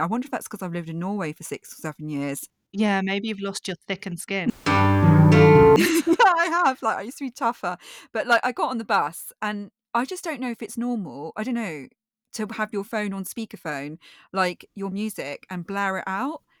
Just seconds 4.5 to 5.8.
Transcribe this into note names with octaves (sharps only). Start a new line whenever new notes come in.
G2
D#3 F#3
A3 F4
D2 C#3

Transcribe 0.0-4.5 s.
I wonder if that's because I've lived in Norway for six or seven years. Yeah, maybe you've lost your thickened skin.